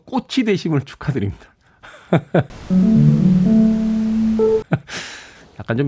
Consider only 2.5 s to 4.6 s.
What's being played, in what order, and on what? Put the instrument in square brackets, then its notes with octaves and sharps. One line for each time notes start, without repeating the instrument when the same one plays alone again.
[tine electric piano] F#3
A3
D3
E3
F#3
A3
A4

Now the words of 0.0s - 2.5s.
꽃이 되심을 축하드립니다.